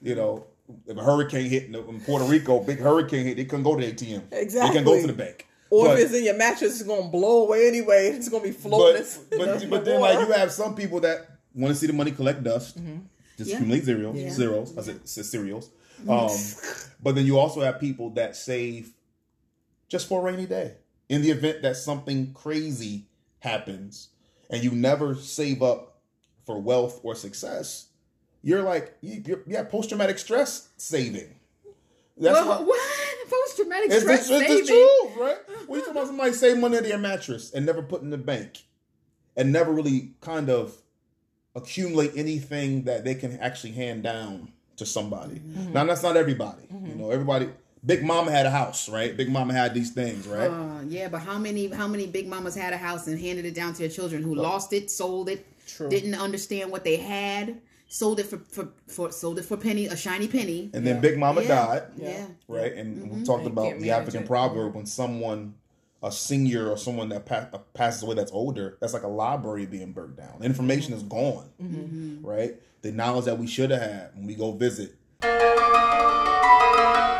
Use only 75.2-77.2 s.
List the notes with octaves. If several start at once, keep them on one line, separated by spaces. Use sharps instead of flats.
A#3 A5
A#3 G#5
A#3 D6
A#3 D#6
D4
D6
A4
F#4 C#6
A4 B5
A#3 D#6
D#6
A#3 E6
F#4 E6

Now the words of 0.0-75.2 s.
You know, if a hurricane hit in Puerto Rico, big hurricane hit, they couldn't go to the ATM. They Exactly. can go to the bank. Or But- if it's in your mattress, it's gonna blow away anyway. It's gonna be but floating. but, but then like you have some people that want to see the money collect dust, just Yeah. accumulate zeros, Yeah. zeros. I said, said cereals. Um, but then you also have people that save just for a rainy day in the event that something crazy happens, and you never save up for wealth or success. You're like you, you're, yeah, post traumatic stress saving. That's Well, why- what? Post traumatic stress the, it's the saving. truth, right? When you talk about somebody save money under your mattress and never put in the bank and never really kind of accumulate anything that they can actually hand down to somebody. Mm-hmm. Now that's not everybody. You know, everybody Big Mama had a house, right? Big Mama had these things, right? Uh, yeah, but how many how many big mamas had a house and handed it down to their children who lost it, sold it, True. didn't understand what they had, sold it for, for, for sold it for penny a shiny penny. and then Big Mama yeah. died, Yeah. right? And we talked You about the African it. proverb when someone, a senior or someone that pa- passes away that's older, that's like a library being burnt down. Information is gone, Mm-hmm. right? The knowledge that we should have had when we go visit.